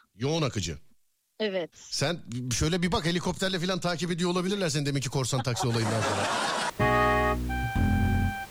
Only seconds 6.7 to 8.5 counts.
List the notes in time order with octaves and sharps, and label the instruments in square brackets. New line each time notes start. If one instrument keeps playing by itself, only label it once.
[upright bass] B1 B2 [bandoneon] F#4 G#4 D#5
[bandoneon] G5
[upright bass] E1 F#2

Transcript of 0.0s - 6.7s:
Yoğun akıcı. Evet. Sen şöyle bir bak helikopterle falan takip ediyor olabilirler seni deminki korsan taksi olayından sonra.